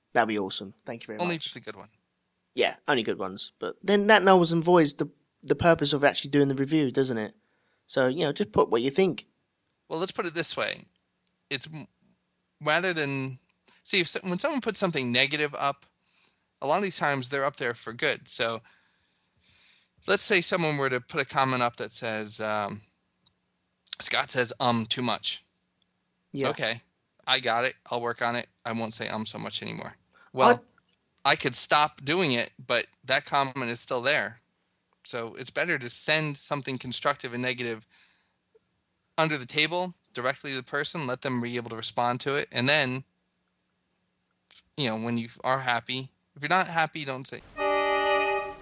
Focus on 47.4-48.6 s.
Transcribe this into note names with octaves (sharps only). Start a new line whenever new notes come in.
D4 G4 D#5 G#5